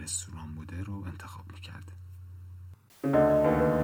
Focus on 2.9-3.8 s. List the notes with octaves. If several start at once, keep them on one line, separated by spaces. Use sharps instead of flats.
C#3
D2 D3 D#5
D#5
D#2 D#3 B4
B4